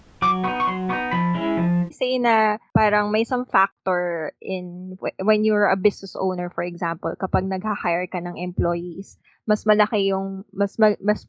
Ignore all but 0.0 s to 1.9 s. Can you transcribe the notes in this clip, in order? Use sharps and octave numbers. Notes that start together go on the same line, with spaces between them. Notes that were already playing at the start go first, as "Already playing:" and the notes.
F#3 D6
B3 D#4 C#6
C#6
F#3 C6
B3 D#4 C#6
F3 B5
G#3 C#4 E4
F3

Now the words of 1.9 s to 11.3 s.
say na parang may some factor in when you're a business owner for example kapag nagha-hire ka ng employees mas malaki yung mas mas